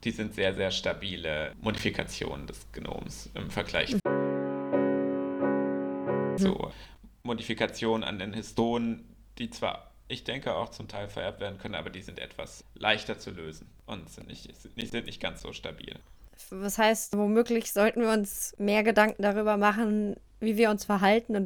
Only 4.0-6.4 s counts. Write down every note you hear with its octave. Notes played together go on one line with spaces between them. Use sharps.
C#3 G#3 C#4 F#4 B4
C#3 G#3 C#4 F#4 B4
C#3 G#3 C#4 F#4 B4
C#3 G#3 C#4 F#4 B4